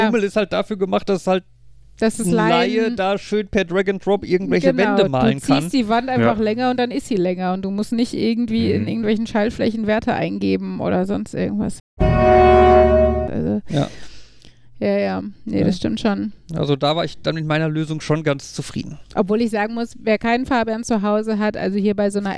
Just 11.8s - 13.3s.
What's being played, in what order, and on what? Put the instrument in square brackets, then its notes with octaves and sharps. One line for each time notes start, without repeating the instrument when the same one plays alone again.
[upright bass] D2 A#2 [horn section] G3 G#3 F#4 [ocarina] D#5